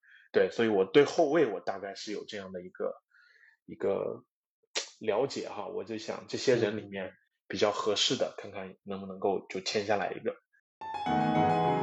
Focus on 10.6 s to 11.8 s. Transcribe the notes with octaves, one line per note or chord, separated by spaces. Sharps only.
A5
G#5
E2 D#3 A3 D#4 F#5
G#5
G#2 E3 G#3 D#4 F#5
G#5
C#3 F#3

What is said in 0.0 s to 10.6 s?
对，所以我对后卫我大概是有这样的一个一个了解哈。我就想这些人里面比较合适的，看看能不能够就签下来一个，